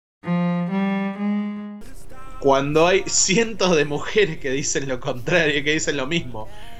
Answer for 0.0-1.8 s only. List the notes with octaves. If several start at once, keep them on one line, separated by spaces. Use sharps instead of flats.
F3
G3
G#3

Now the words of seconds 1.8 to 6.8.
Cuando hay cientos de mujeres que dicen lo contrario, que dicen lo mismo.